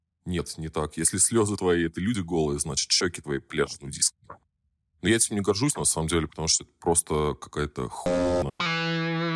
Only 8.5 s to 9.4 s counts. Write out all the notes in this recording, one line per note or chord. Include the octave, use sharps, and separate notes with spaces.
F3
E3